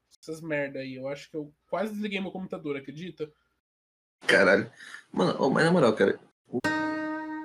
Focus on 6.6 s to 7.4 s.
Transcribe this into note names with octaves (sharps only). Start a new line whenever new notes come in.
D#4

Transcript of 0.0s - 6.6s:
essas merda aí. Eu acho que eu quase desliguei meu computador, acredita? Caralho. Mano, mas na moral, cara,